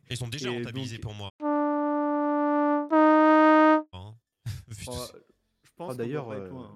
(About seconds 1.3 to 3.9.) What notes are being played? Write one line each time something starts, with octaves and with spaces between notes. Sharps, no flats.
D4
D#4